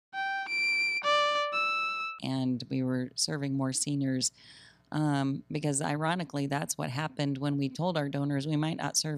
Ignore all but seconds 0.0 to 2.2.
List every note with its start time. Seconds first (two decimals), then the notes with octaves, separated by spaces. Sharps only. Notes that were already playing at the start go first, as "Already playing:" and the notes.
0.14 G5
0.49 D7
1.05 D5
1.53 E6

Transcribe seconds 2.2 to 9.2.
and we were serving more seniors. Um, because ironically, that's what happened when we told our donors we might not serve